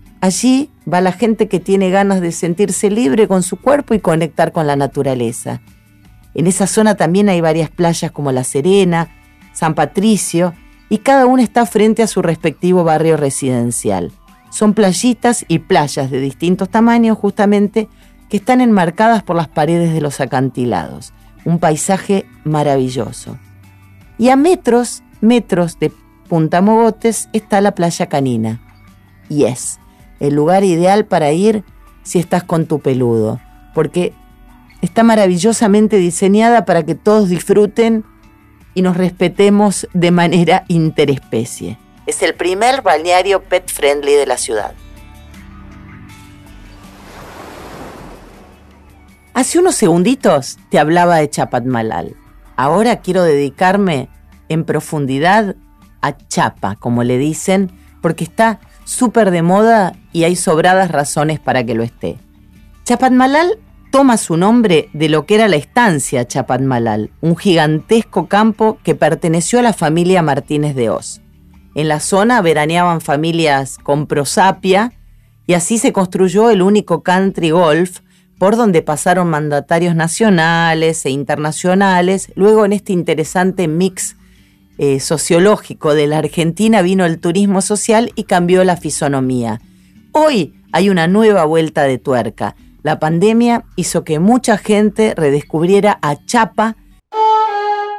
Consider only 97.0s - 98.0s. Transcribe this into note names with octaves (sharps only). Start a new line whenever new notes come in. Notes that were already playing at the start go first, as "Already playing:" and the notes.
A4
G#4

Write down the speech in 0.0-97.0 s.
allí va la gente que tiene ganas de sentirse libre con su cuerpo y conectar con la naturaleza. En esa zona también hay varias playas como La Serena, San Patricio, y cada una está frente a su respectivo barrio residencial. Son playitas y playas de distintos tamaños justamente que están enmarcadas por las paredes de los acantilados. Un paisaje maravilloso. Y a metros, metros de Punta Mogotes está la playa Canina. Y es el lugar ideal para ir si estás con tu peludo, porque está maravillosamente diseñada para que todos disfruten y nos respetemos de manera interespecie. Es el primer balneario pet friendly de la ciudad. Hace unos segunditos te hablaba de Chapatmalal. Ahora quiero dedicarme en profundidad a Chapa, como le dicen, porque está súper de moda y hay sobradas razones para que lo esté. Chapatmalal toma su nombre de lo que era la estancia Chapadmalal, un gigantesco campo que perteneció a la familia Martínez de Oz. En la zona veraneaban familias con prosapia y así se construyó el único country golf por donde pasaron mandatarios nacionales e internacionales. Luego en este interesante mix eh, sociológico de la Argentina vino el turismo social y cambió la fisonomía. Hoy hay una nueva vuelta de tuerca la pandemia hizo que mucha gente redescubriera a Chapa